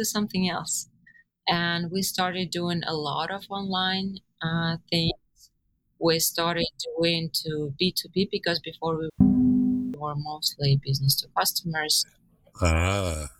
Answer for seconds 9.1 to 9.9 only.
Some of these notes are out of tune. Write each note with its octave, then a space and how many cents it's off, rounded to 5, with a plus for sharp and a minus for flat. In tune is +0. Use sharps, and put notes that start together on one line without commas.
G3 +40 B3 +35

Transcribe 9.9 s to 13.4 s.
were mostly business to customers. Ah,